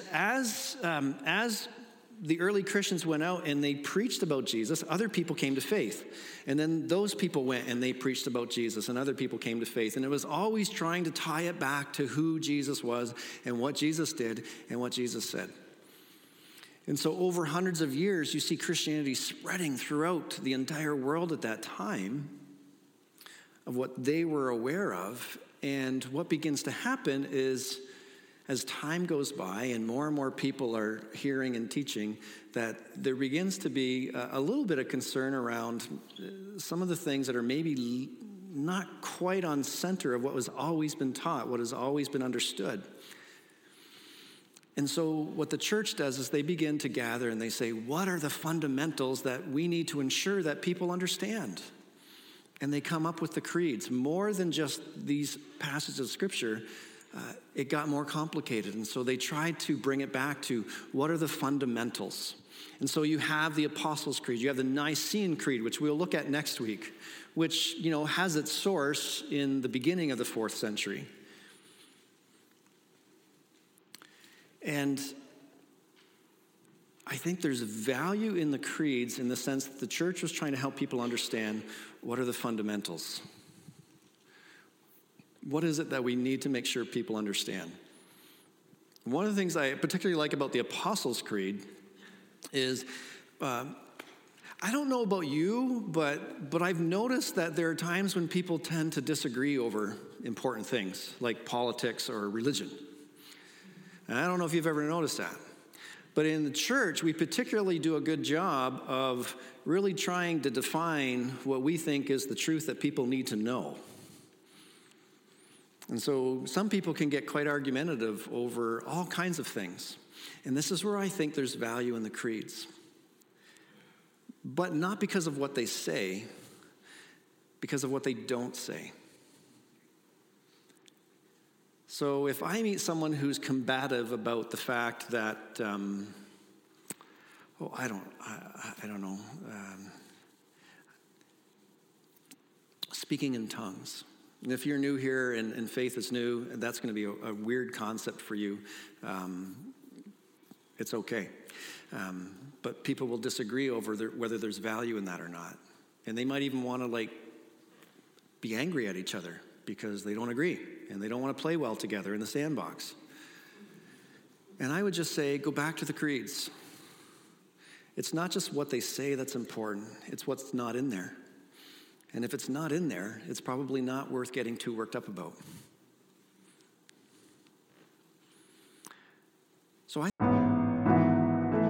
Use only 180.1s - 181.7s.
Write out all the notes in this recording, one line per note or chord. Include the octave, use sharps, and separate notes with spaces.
A1 G#2 E3 B3
G#1 G#2 E3 B3 F#4
E3 A3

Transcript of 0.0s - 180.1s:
as, um, as the early Christians went out and they preached about Jesus, other people came to faith. And then those people went and they preached about Jesus, and other people came to faith. And it was always trying to tie it back to who Jesus was and what Jesus did and what Jesus said. And so, over hundreds of years, you see Christianity spreading throughout the entire world at that time of what they were aware of. And what begins to happen is as time goes by and more and more people are hearing and teaching, that there begins to be a, little bit of concern around uh, some of the things that are maybe not quite on center of what has always been taught, what has always been understood. And so, what the church does is they begin to gather and they say, What are the fundamentals that we need to ensure that people understand? And they come up with the creeds, more than just these passages of scripture uh, it got more complicated. And so they tried to bring it back to what are the fundamentals? And so you have the Apostles' Creed, you have the Nicene Creed, which we'll look at next week, which you know has its source in the beginning of the fourth century. And I think there's value in the creeds in the sense that the church was trying to help people understand what are the fundamentals. What is it that we need to make sure people understand? One of the things I particularly like about the Apostles' Creed is uh, I don't know about you, but, but I've noticed that there are times when people tend to disagree over important things like politics or religion. And I don't know if you've ever noticed that. But in the church, we particularly do a good job of really trying to define what we think is the truth that people need to know. And so some people can get quite argumentative over all kinds of things. And this is where I think there's value in the creeds. But not because of what they say, because of what they don't say. So if I meet someone who's combative about the fact that, um, oh, I don't, I, I don't know. Um, speaking in tongues. And if you're new here and, and faith is new, that's going to be a, a, weird concept for you. Um, it's okay. Um, but people will disagree over there, whether there's value in that or not. And they might even want to like be angry at each other because they don't agree and they don't want to play well together in the sandbox. And I would just say go back to the creeds. It's not just what they say that's important, it's what's not in there. And if it's not in there, it's probably not worth getting too worked up about. So I